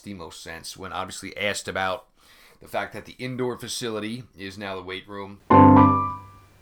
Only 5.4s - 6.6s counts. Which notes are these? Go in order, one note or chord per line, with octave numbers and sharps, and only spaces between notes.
G2 D3 G3 C4 A5 C6
B5 D6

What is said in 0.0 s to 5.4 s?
the most sense when obviously asked about the fact that the indoor facility is now the weight room,